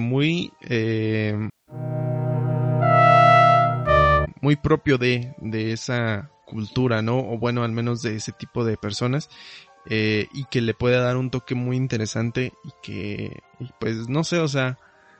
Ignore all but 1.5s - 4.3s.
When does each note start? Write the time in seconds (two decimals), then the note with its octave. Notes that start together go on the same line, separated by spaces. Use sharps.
1.71 B2 D#3
2.82 E5 F5
3.87 D2 D5 D#5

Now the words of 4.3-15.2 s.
muy propio de, de esa cultura, ¿no? O bueno, al menos de ese tipo de personas. Eh, y que le pueda dar un toque muy interesante y que, pues no sé, o sea,